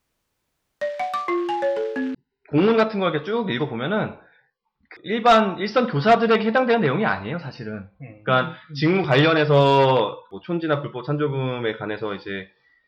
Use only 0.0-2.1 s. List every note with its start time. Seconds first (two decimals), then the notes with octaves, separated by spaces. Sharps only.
0.81 D5
0.99 F#5
1.14 D6
1.28 F4
1.49 G#5
1.62 C#5
1.76 A4
1.96 C4